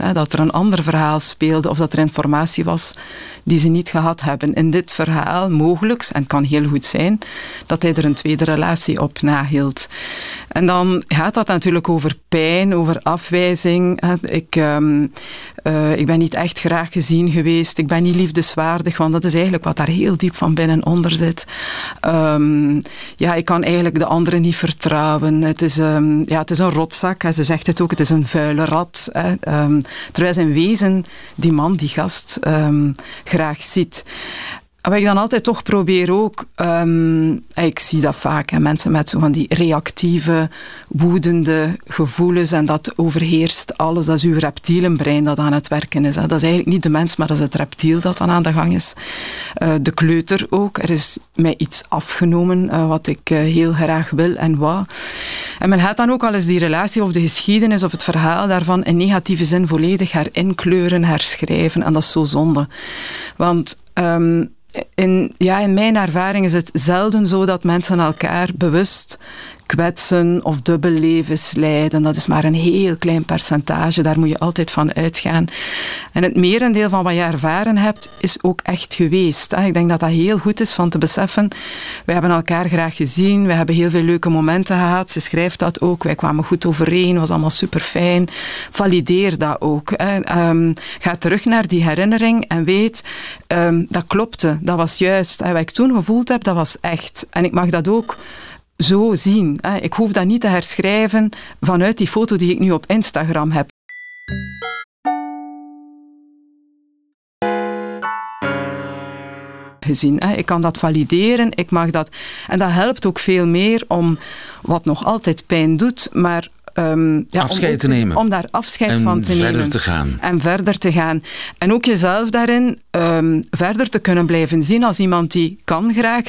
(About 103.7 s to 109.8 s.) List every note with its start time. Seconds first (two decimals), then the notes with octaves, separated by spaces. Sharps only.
103.89 B6
104.28 D#2 C3 G3 G#6
104.62 A#4 F#5 E6 F6 C7
105.05 D4 F#5
107.42 G#3 F4 B4 F5 G#5
108.02 A5 B5 C#6 E6 F#6
108.42 G2 C#3 C#5 F6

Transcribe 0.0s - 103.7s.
Hè. Dat er een ander verhaal speelde of dat er informatie was die ze niet gehad hebben. In dit verhaal, mogelijk, en kan heel goed zijn, dat hij er een tweede relatie op nahield. En dan gaat dat natuurlijk over pijn, over afwijzing. Ik, ehm, eh, ik ben niet echt graag gezien geweest, ik ben niet liefdeswaardig, want dat is eigenlijk wat daar heel diep van binnen onder zit. Ehm, ja, ik kan eigenlijk de anderen niet vertrouwen. Het is, ehm, ja, het is een rotzak, ze zegt het ook, het is een vuile rat. Hè. Ehm, terwijl zijn wezen die man, die gast, graag ziet. Wat ik dan altijd toch probeer ook, ehm, ik zie dat vaak, hè, mensen met zo van die reactieve, woedende gevoelens en dat overheerst alles. Dat is uw reptielenbrein dat aan het werken is. Hè. Dat is eigenlijk niet de mens, maar dat is het reptiel dat dan aan de gang is. Eh, de kleuter ook. Er is mij iets afgenomen eh, wat ik eh, heel graag wil en wou. En men gaat dan ook al eens die relatie of de geschiedenis of het verhaal daarvan in negatieve zin volledig herinkleuren, herschrijven. En dat is zo zonde. Want ehm, in, ja, in mijn ervaring is het zelden zo dat mensen elkaar bewust kwetsen of dubbel levens leiden. Dat is maar een heel klein percentage, daar moet je altijd van uitgaan. En het merendeel van wat je ervaren hebt, is ook echt geweest. Ik denk dat dat heel goed is van te beseffen. We hebben elkaar graag gezien, we hebben heel veel leuke momenten gehad. Ze schrijft dat ook, wij kwamen goed overeen, was allemaal super fijn. Valideer dat ook. Ehm, ga terug naar die herinnering en weet, ehm, dat klopte, dat was juist. En wat ik toen gevoeld heb, dat was echt. En ik mag dat ook zo zien. Ik hoef dat niet te herschrijven vanuit die foto die ik nu op Instagram heb